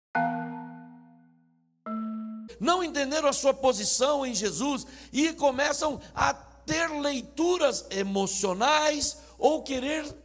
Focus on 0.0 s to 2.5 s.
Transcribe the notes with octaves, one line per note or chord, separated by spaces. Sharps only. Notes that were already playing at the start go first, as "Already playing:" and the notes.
E3 B3 F5 G5 A5
A3